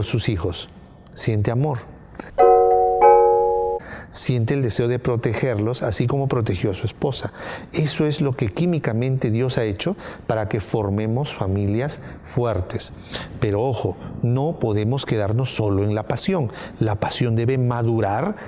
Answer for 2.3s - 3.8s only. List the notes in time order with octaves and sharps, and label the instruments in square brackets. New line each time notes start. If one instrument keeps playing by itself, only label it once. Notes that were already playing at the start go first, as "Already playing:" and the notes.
[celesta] F#4 A#4 C#5 F#5
F#5
F#4 A#4 C#5 G#5